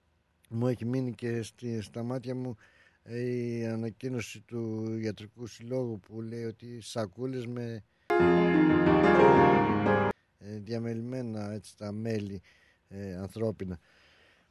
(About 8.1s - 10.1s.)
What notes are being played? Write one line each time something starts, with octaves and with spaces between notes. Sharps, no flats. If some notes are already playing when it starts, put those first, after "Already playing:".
Already playing: F4 G#4
F2
G#3
D#3
F2
D#2 D#4 G4
G3 F4 G#4
C5
C#3 G4 A#4
D#2
G#2
G#2
G3 G#4 C5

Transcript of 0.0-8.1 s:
Μου έχει μείνει και στη, στα μάτια μου η ανακοίνωση του ιατρικού συλλόγου που λέει ότι σακούλες με